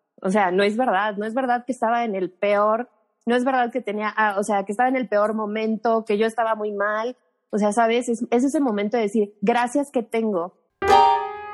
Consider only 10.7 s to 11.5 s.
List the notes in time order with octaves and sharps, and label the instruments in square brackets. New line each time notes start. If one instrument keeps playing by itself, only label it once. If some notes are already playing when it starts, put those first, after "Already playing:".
[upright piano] G4
[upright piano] G#4 [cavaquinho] B4 D5 G5 A#5